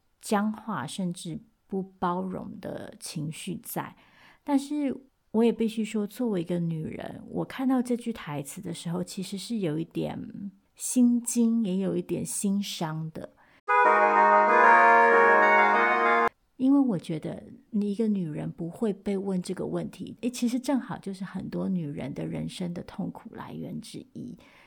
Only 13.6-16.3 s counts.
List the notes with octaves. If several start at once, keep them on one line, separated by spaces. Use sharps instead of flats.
G#4 B4
G#3 D#4 F#4 A#4
G#4
F#4
G#4
A#3 F4 G#4 B4
A#4 C#5
G#3 D#4 F#4
F#5 A#5
F5 G#5
A#3 F4 D#5 F#5
F5 G#5